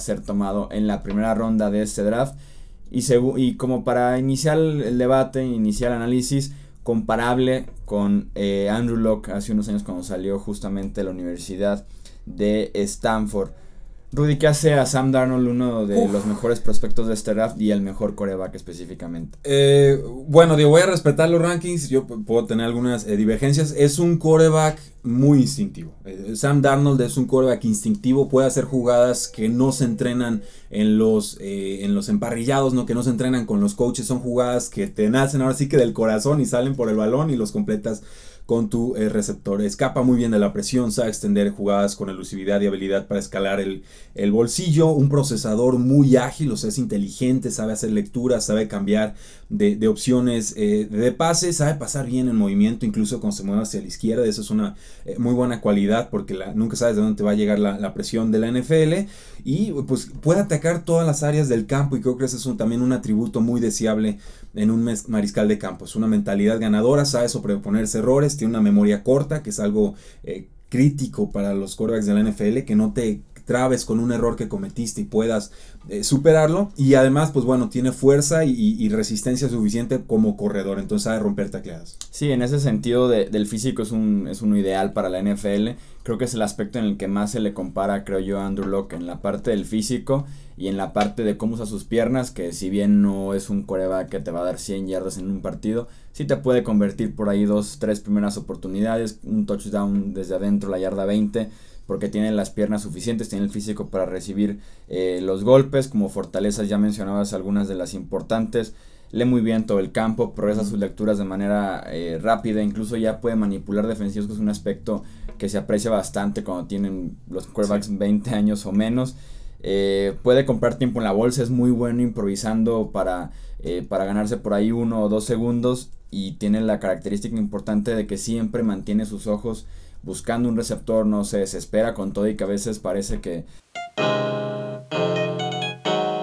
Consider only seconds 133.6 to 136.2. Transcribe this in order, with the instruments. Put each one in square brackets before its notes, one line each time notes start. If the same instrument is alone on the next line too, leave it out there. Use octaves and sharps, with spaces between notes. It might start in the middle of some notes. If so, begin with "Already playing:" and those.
[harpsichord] F5
C#2 C3 D#3 G#3 D#5
F2 C3 D#3
D#5
F#5
F#5
G#5
G#2 D#3 F#3 F#5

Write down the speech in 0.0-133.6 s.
ser tomado en la primera ronda de este draft. Y, y como para iniciar el debate, iniciar el análisis, comparable con eh, Andrew Locke hace unos años cuando salió justamente de la Universidad de Stanford. Rudy, ¿qué hace a Sam Darnold uno de los mejores prospectos de este draft y el mejor coreback específicamente? Eh, bueno, digo, voy a respetar los rankings, yo puedo tener algunas eh, divergencias. Es un coreback muy instintivo. Eh, Sam Darnold es un coreback instintivo, puede hacer jugadas que no se entrenan en los, en los emparrillados, ¿no? que no se entrenan con los coaches, son jugadas que te nacen ahora sí que del corazón y salen por el balón y los completas con tu eh, receptor. Escapa muy bien de la presión, sabe extender jugadas con elusividad y habilidad para escalar el, bolsillo. Un procesador muy ágil, o sea, es inteligente, sabe hacer lecturas, sabe cambiar de, opciones eh, de pase, sabe pasar bien en movimiento, incluso cuando se mueve hacia la izquierda. Eso es una eh, muy buena cualidad porque nunca sabes de dónde va a llegar la, presión de la NFL. Y pues puede atacar todas las áreas del campo y creo que ese es también un atributo muy deseable en un mariscal de campo. Es una mentalidad ganadora, sabe sobreponerse errores, tiene una memoria corta, que es algo eh, crítico para los quarterbacks de la NFL, que no te trabes con un error que cometiste y puedas eh, superarlo. Y además, pues bueno, tiene fuerza y, resistencia suficiente como corredor, entonces sabe romper tacleadas. Sí, en ese sentido del físico es, un, es ideal para la NFL. Creo que es el aspecto en el que más se le compara, creo yo, a Andrew Locke, en la parte del físico y en la parte de cómo usa sus piernas, que si bien no es un coreback que te va a dar 100 yardas en un partido, sí te puede convertir por ahí dos, tres primeras oportunidades, un touchdown desde adentro, la yarda 20 porque tiene las piernas suficientes, tiene el físico para recibir eh, los golpes, como fortalezas ya mencionabas algunas de las importantes, lee muy bien todo el campo, progresa sus lecturas de manera eh, rápida, incluso ya puede manipular defensivos, que es un aspecto que se aprecia bastante cuando tienen los quarterbacks 20 años o menos. Eh, puede comprar tiempo en la bolsa, es muy bueno improvisando para, para ganarse por ahí uno o dos segundos y tiene la característica importante de que siempre mantiene sus ojos buscando un receptor, no se desespera con todo y que a veces parece que,